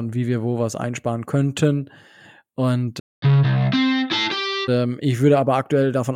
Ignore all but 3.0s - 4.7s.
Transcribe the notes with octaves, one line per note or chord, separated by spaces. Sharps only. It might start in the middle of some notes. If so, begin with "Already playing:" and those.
C#3
C2
C4
E4 A5
G4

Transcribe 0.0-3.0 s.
und wie wir wo was einsparen könnten. Und